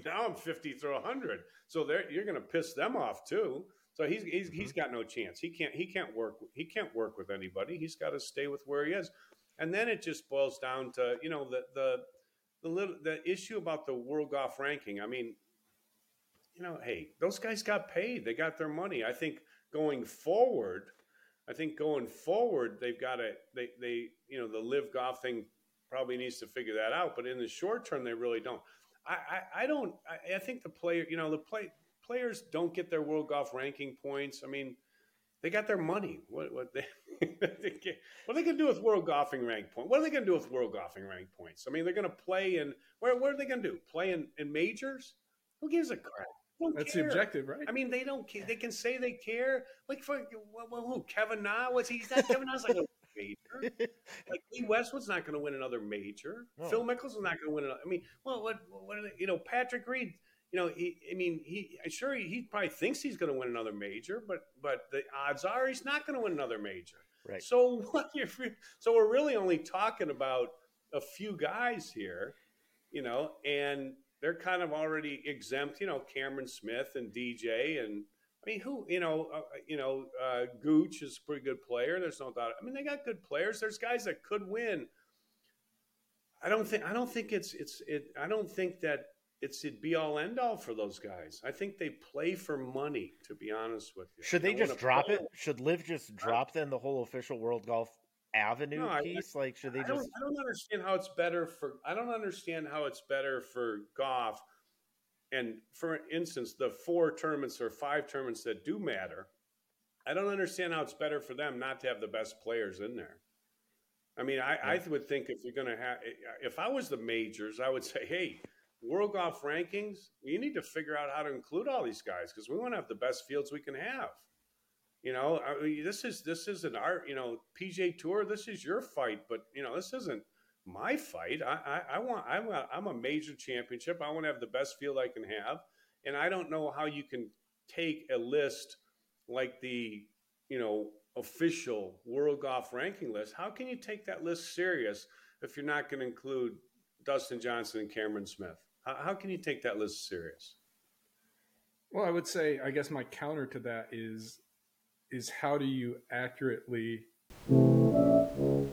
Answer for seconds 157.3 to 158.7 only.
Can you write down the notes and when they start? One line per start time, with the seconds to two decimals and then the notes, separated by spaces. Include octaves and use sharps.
157.49 C3 E3 A3
157.91 A#1 C#4 D5 E5
158.35 C#2